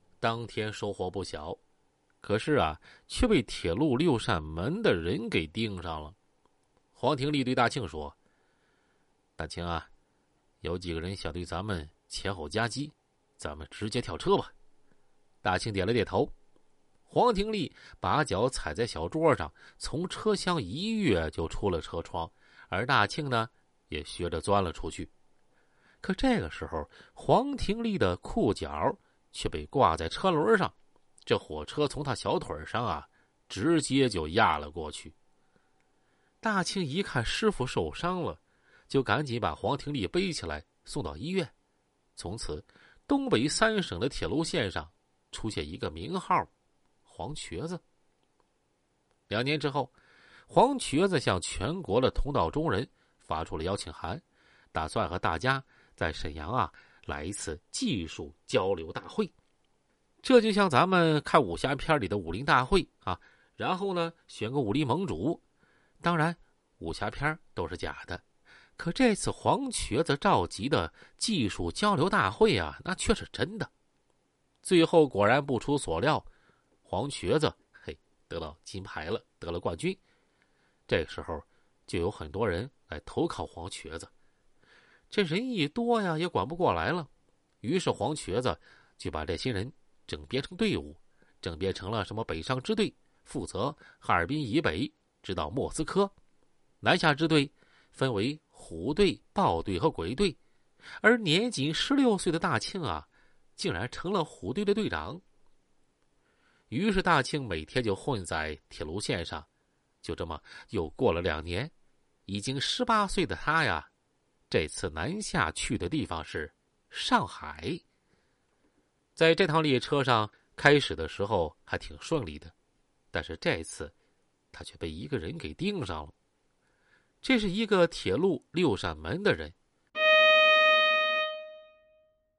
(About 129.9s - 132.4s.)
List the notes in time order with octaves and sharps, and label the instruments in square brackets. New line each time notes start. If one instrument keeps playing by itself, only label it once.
[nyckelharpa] D#5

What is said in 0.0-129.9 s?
当天收获不小。可是啊，却被铁路六扇门的人给盯上了。黄廷利对大庆说：“大庆啊，有几个人想对咱们前后夹击，咱们直接跳车吧。”大庆点了点头。黄廷利把脚踩在小桌上，从车厢一跃就出了车窗，而大庆呢，也学着钻了出去。可这个时候，黄廷利的裤脚却被挂在车轮上。这火车从他小腿上啊，直接就压了过去。大庆一看师傅受伤了，就赶紧把黄廷利背起来送到医院。从此，东北三省的铁路线上出现一个名号——黄瘸子。两年之后，黄瘸子向全国的同道中人发出了邀请函，打算和大家在沈阳啊来一次技术交流大会。这就像咱们看武侠片里的武林大会啊，然后呢选个武林盟主。当然，武侠片都是假的，可这次黄瘸子召集的技术交流大会啊，那却是真的。最后果然不出所料，黄瘸子嘿得到金牌了，得了冠军。这个时候就有很多人来投靠黄瘸子，这人一多呀，也管不过来了。于是黄瘸子就把这些人。整编成队伍，整编成了什么北上支队、负责哈尔滨以北，直到莫斯科。南下支队分为虎队、豹队和鬼队，而年仅十六岁的大庆啊，竟然成了虎队的队长。于是大庆每天就混在铁路线上，就这么又过了两年。已经十八岁的他呀，这次南下去的地方是上海。在这趟列车上，开始的时候还挺顺利的，但是这次他却被一个人给盯上了。这是一个铁路六扇门的人，